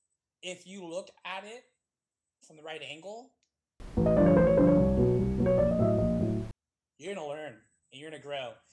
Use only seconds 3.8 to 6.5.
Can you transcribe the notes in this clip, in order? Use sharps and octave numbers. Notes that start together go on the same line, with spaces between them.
A1
D#5
G2 D3 F3 D5
C#5
A1 C5
C#5
G2 D3 F3 C5
C#5
C2
B2 F#3
C2
B2 F#3
C#5
A#1 D5
D#5
A2 F#3 E5
D#5
A#1 D#5
A2 F#3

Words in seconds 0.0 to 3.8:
If you look at it from the right angle,